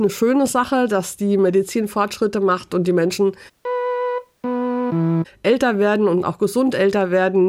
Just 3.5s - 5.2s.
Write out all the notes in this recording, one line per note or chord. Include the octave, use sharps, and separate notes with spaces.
B4
B3
E3